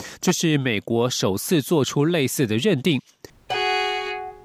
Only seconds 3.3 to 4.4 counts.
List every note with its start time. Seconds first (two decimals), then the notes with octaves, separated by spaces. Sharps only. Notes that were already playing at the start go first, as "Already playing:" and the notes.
3.50 F#4 G#4 F#5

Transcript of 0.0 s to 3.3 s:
这是美国首次做出类似的认定。